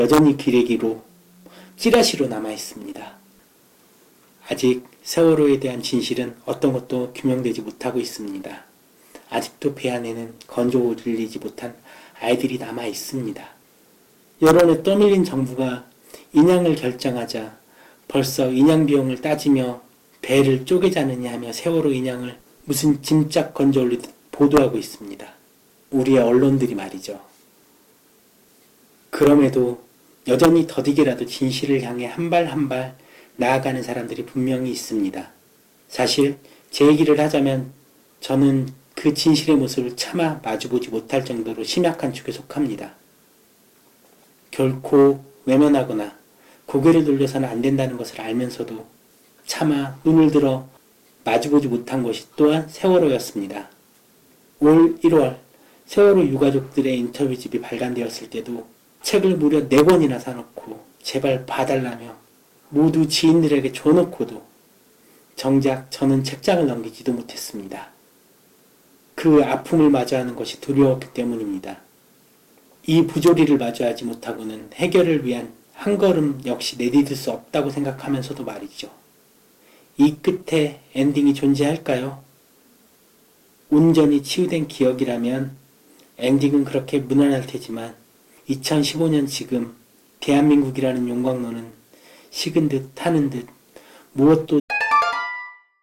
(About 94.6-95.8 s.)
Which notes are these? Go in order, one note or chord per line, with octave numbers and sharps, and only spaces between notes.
G#5
A5
D6
F5
B5